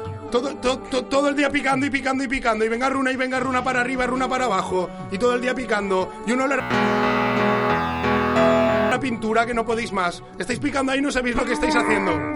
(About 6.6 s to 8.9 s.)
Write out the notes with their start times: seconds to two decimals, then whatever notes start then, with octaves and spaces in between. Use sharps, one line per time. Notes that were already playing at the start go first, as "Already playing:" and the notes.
Already playing: B1
6.70 B2 G#3
7.03 B1
7.37 B2 G#3
7.70 E2
8.03 B2 G#3
8.36 E2 E5
8.69 B2 G#3